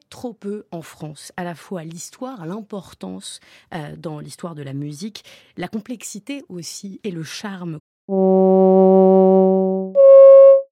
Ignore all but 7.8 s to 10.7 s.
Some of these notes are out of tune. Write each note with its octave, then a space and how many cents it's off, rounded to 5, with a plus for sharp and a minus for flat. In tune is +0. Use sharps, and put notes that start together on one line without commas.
F#3 +40
C#5 -30